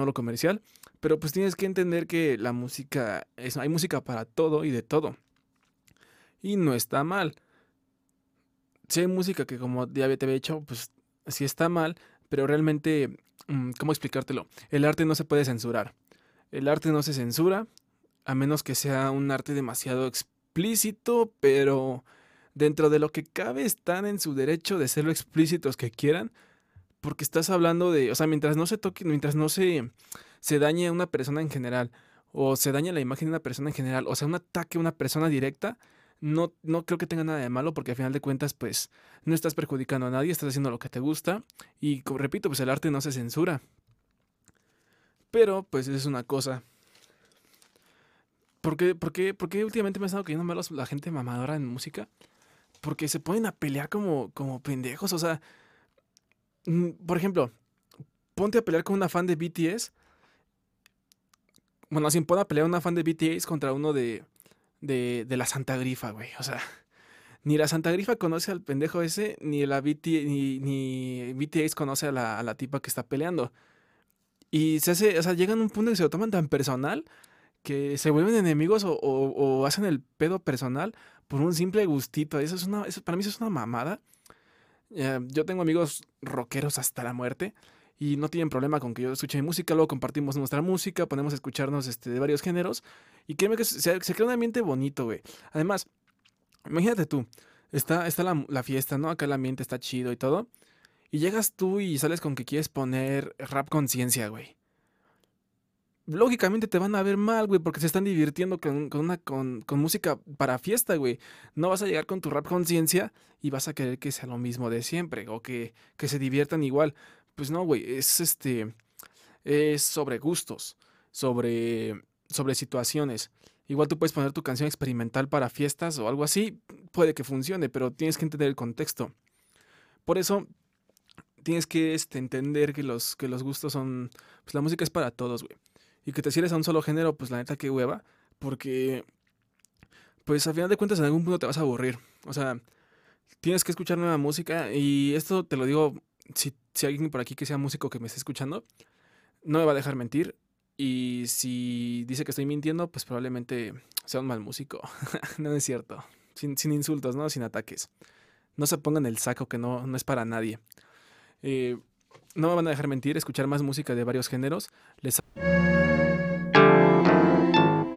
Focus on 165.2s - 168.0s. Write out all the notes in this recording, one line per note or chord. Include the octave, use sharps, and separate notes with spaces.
D#2 F3 C#5
D3 F3 G3 A3 C4 E4 G#5
F#2 D#3 A3
G#1 A5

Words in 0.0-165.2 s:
no lo comercial, pero pues tienes que entender que la música, es, hay música para todo y de todo. Y no está mal. Si hay música que como ya te había dicho, pues sí está mal, pero realmente, mm, ¿cómo explicártelo? El arte no se puede censurar. El arte no se censura, a menos que sea un arte demasiado explícito, pero dentro de lo que cabe están en su derecho de ser lo explícitos que quieran, porque estás hablando de, o sea, mientras no se toque, mientras no se, se dañe a una persona en general, o se dañe la imagen de una persona en general, o sea, un ataque a una persona directa, no, no creo que tenga nada de malo, porque al final de cuentas, pues, no estás perjudicando a nadie, estás haciendo lo que te gusta, y repito, pues el arte no se censura. Pero, pues, es una cosa. ¿Por qué, por qué, por qué últimamente me ha estado cayendo malos la gente mamadora en música? Porque se ponen a pelear como, como pendejos, o sea, por ejemplo, ponte a pelear con una fan de BTS. Bueno, así pone a pelear una fan de BTS contra uno de, de, la Santa Grifa, güey. O sea, ni la Santa Grifa conoce al pendejo ese, ni, la BT, ni, BTS conoce a la, a la tipa que está peleando. Y se hace, o sea, llegan a un punto en que se lo toman tan personal que se vuelven enemigos o, o, hacen el pedo personal por un simple gustito. Eso es una, eso, para mí eso es una mamada. Eh, yo tengo amigos rockeros hasta la muerte y no tienen problema con que yo escuche mi música, luego compartimos nuestra música, ponemos a escucharnos este, de varios géneros y créeme que se, crea un ambiente bonito, güey. Además, imagínate tú, está, está la, la, fiesta, ¿no? Acá el ambiente está chido y todo. Y llegas tú y sales con que quieres poner rap conciencia, güey lógicamente te van a ver mal, güey, porque se están divirtiendo con, una, con, música para fiesta, güey. No vas a llegar con tu rap conciencia y vas a querer que sea lo mismo de siempre o que, que se diviertan igual. Pues no, güey, es este. Es sobre gustos, sobre, sobre situaciones. Igual tú puedes poner tu canción experimental para fiestas o algo así, puede que funcione, pero tienes que entender el contexto. Por eso tienes que este, entender que los, que los gustos son. Pues la música es para todos, güey y que te cierres a un solo género, pues la neta que hueva, porque pues a final de cuentas en algún punto te vas a aburrir. O sea, tienes que escuchar nueva música y esto te lo digo si, si alguien por aquí que sea músico que me esté escuchando, no me va a dejar mentir. Y si dice que estoy mintiendo, pues probablemente sea un mal músico. no es cierto. Sin, sin, insultos, ¿no? Sin ataques. No se pongan el saco que no, no es para nadie. Eh, no me van a dejar mentir, escuchar más música de varios géneros les